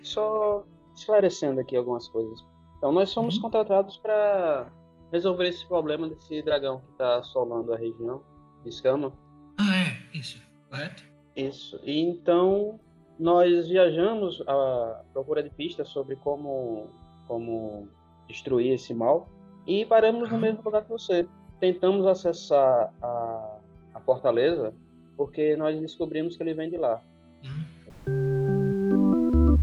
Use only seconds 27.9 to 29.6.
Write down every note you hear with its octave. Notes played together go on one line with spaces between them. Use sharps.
C#3 G4
G3
B3 D4
E4
D2 E4
D4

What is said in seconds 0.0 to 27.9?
só esclarecendo aqui algumas coisas. Então, nós somos uhum. contratados para resolver esse problema desse dragão que está assolando a região de Escama. Ah, é, isso, correto? Isso. E então, nós viajamos à procura de pistas sobre como, como destruir esse mal. E paramos no mesmo lugar que você. Tentamos acessar a, a fortaleza porque nós descobrimos que ele vem de lá. Uhum.